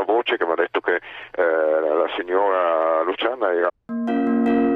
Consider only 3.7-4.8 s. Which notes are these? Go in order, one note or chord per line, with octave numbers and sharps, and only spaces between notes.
A#3
C#4 F4 A#4 F5
A#3
C#4 F4 A#4 F5